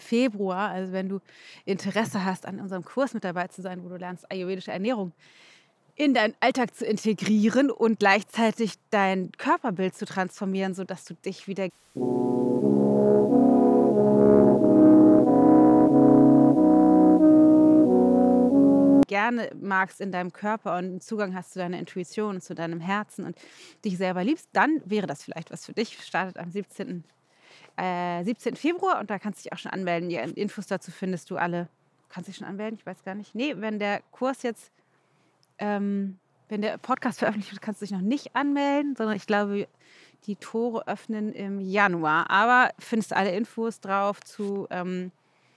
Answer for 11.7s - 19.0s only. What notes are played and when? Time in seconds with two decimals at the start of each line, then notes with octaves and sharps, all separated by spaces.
11.94 C#2 B2 F#3 B3
12.60 C#2 B2 G#3
13.26 C#2 C#3 B3
13.91 C#2 B2 G#3
14.57 C#2 B2 G#3 D#4
15.22 F#2 C#3 B3 D#4
15.88 C#3 B3 D#4
16.53 F#2 F#3 B3 D#4
17.19 C#2 B2 F#3 D#4
17.84 F#2 F#3 B3
18.50 F#2 C#3 G#3 C#4